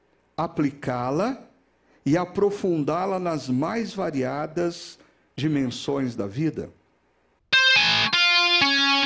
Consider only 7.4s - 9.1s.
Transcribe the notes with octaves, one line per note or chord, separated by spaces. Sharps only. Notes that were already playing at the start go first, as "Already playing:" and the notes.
C5
A3 G#5
F4
C#4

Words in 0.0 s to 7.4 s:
aplicá-la e aprofundá-la nas mais variadas dimensões da vida?